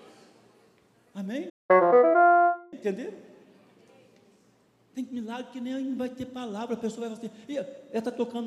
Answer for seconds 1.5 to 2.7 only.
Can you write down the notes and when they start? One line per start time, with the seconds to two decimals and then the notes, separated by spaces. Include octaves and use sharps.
1.70 F#3
1.81 F3
1.92 B3
2.03 E4
2.15 F4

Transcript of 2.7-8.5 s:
Entenderam? Tem milagre que nem vai ter palavra, a pessoa vai falar assim, ela está tocando